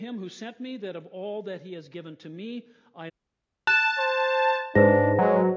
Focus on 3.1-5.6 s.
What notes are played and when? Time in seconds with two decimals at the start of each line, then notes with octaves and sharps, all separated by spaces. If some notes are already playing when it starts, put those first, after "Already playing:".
3.67 A5 F#6 E7
3.98 C5
4.75 G#2 D4 B4 C5 A#6
5.19 F#3 G#3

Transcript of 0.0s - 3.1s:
him who sent me, that of all that he has given to me, I